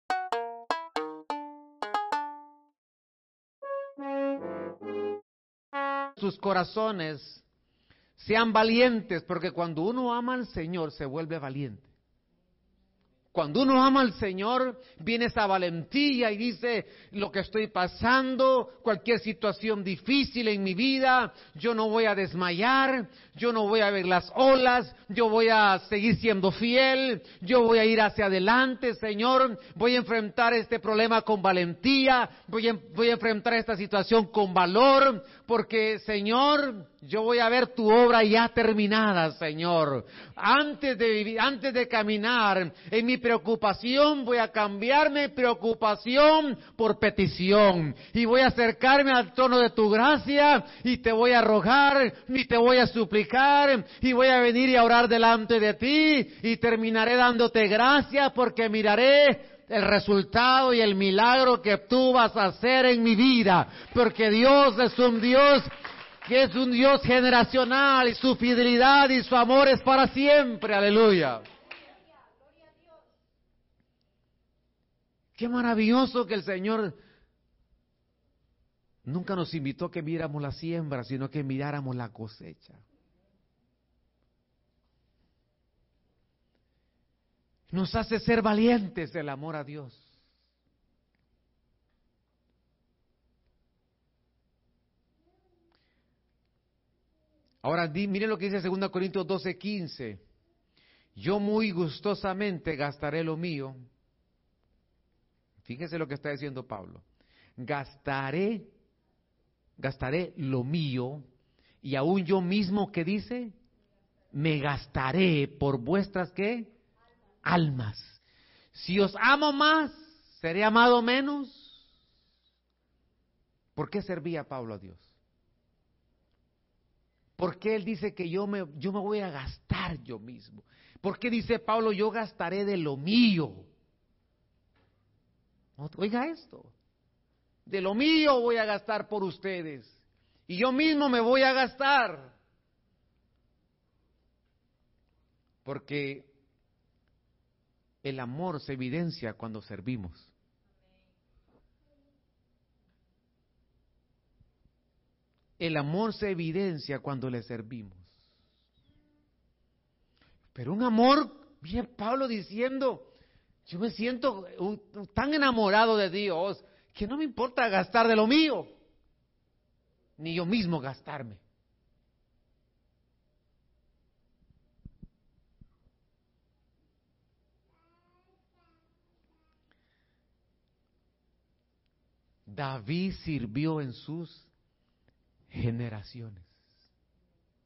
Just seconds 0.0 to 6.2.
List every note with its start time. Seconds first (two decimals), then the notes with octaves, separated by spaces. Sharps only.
0.10 F#4
0.32 A#3
0.70 E4
0.96 D#3
1.30 D4
1.82 G#3
1.94 G#4
2.12 D4
3.63 C#5
3.98 C#4
4.38 G1 E3 F3
4.81 G#2 A3 C4 G#4
5.74 C#4